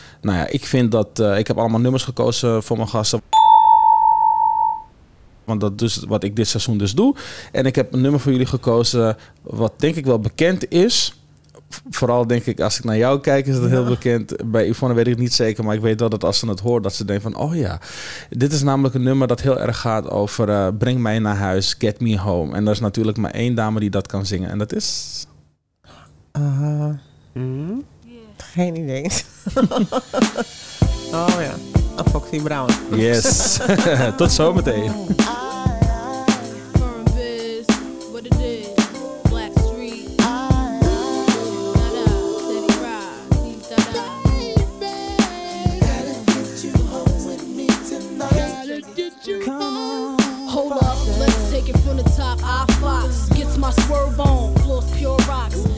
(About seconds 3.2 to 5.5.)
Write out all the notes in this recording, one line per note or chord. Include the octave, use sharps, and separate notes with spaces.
A5 A#5